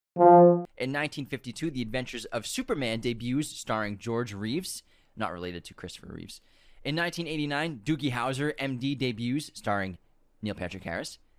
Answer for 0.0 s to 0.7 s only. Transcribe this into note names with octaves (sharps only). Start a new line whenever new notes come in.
F3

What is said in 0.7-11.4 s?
In 1952, The Adventures of Superman debuts starring George Reeves, not related to Christopher Reeves. In 1989, Doogie Howser, MD, debuts starring Neil Patrick Harris.